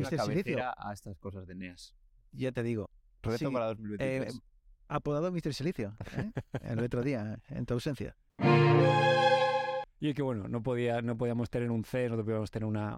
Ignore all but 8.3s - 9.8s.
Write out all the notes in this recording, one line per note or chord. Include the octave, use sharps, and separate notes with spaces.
A#2 D3 A#3 F4
C5 G#5